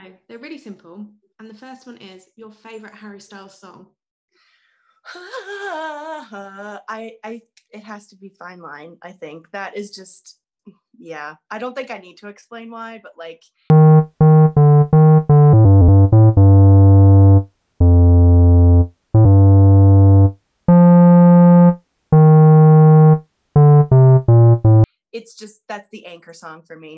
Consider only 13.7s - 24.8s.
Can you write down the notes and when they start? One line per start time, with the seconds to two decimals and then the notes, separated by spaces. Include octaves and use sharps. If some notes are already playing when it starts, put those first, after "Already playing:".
Already playing: D#3
14.21 D#3
14.56 D3
14.93 D#3
15.29 D3
15.53 A2
15.65 G2
15.81 F2
15.88 G2
16.12 A2
16.37 G2
17.80 F2
19.14 A2
19.25 G2
20.68 F3
22.12 D#3
23.56 D3
23.91 C3
24.28 A#2
24.64 A2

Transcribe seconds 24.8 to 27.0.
it's just that's the anchor song for me.